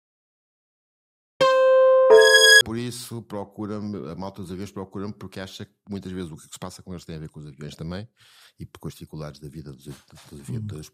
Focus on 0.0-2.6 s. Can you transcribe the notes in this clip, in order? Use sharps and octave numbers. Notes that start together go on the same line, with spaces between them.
C5
A4 E5 A#5 G#6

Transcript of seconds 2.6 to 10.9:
por isso, procura-me, a malta dos aviões procura-me porque acha que muitas vezes o que se passa com eles tem a ver com os aviões também e com as dificuldades da vida dos, dos aviadores uhum.